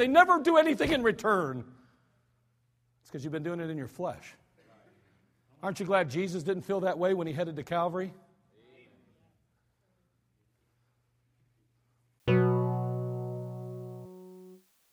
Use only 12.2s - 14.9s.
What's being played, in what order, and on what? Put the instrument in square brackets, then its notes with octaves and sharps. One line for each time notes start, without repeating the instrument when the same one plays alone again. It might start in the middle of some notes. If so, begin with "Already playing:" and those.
[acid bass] B2 [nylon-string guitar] F#3 B4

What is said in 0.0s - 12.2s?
They never do anything in return. It's because you've been doing it in your flesh. Aren't you glad Jesus didn't feel that way when he headed to Calvary?